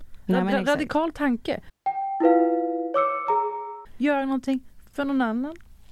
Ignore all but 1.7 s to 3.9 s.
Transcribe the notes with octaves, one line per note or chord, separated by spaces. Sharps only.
G5
E4 F4 B4 F5
C#5 D6 E6 C#7
G#4 A#5 E6